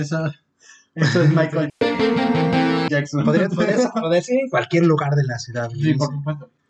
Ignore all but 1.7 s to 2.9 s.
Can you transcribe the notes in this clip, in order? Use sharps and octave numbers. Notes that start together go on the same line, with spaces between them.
A#3 D4
A3 C4
A#3 C4
E3 C4
E3 C4